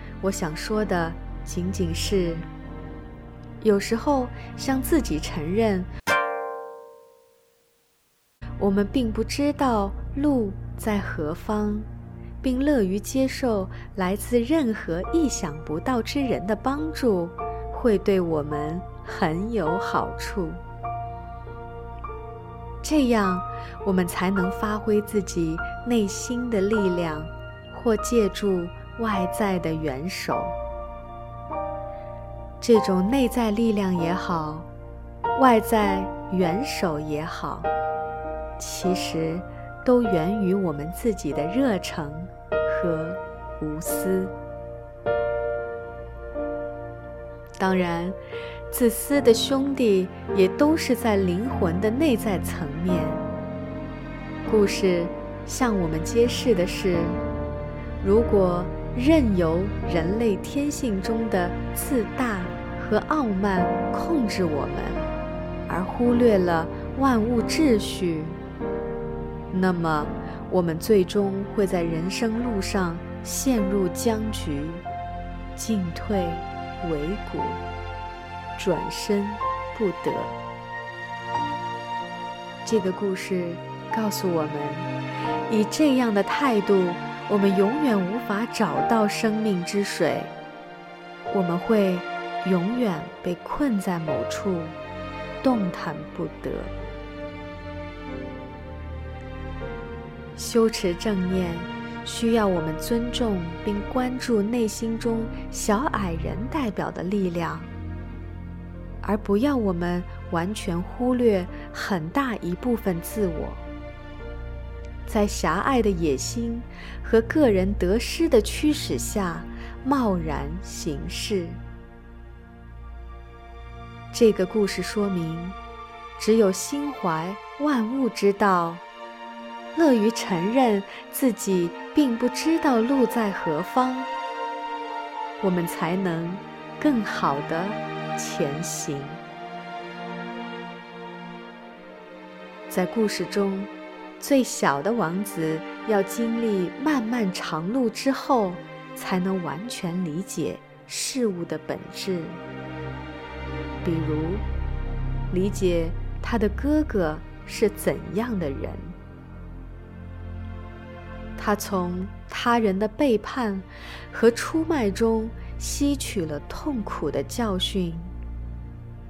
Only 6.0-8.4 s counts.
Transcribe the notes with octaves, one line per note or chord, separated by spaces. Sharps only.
A#4 C5 D5 F5 G5